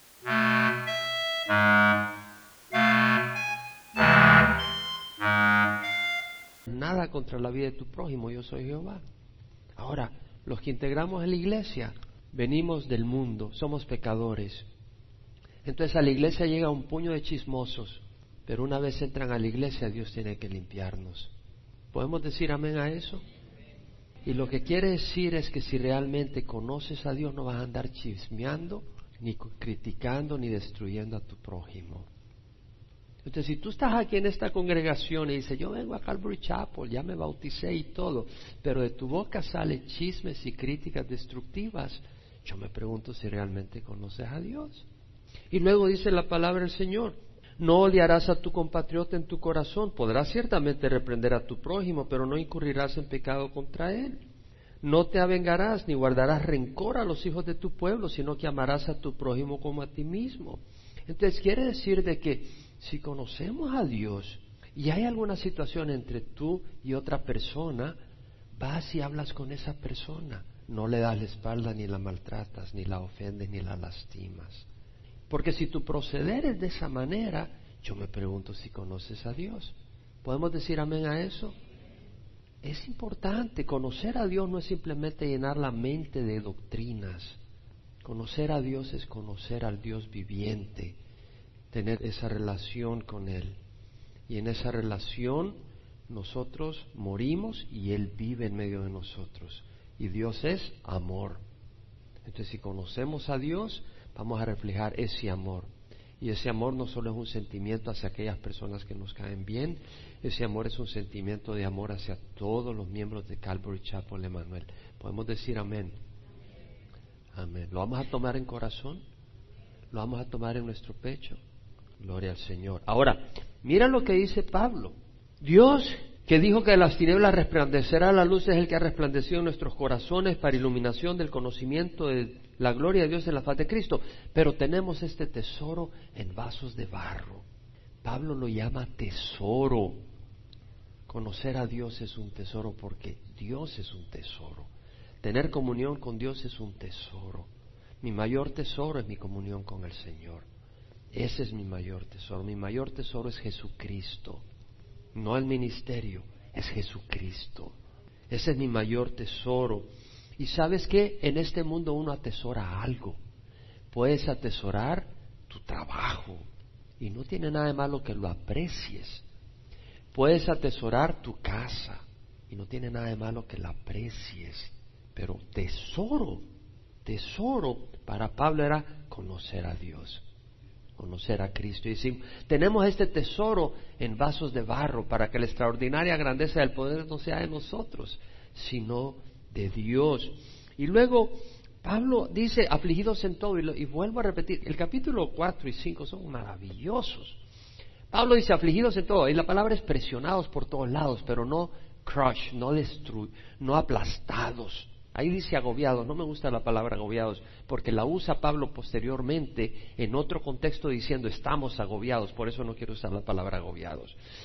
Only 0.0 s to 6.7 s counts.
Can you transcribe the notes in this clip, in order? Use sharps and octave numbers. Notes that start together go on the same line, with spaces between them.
B2 A3
E5
G#2 G#3
B2 A3 F5
G#5
D2 C3 E3 G#3 A5
C6
G#2 G#3
F5